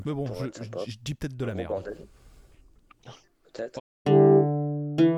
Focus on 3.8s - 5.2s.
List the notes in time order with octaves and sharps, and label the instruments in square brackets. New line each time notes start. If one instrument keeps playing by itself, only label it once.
[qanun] D3 [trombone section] G3 E4 G4
[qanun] E3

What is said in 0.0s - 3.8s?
Mais bon, je, dis peut-être de la merde. Peut-être.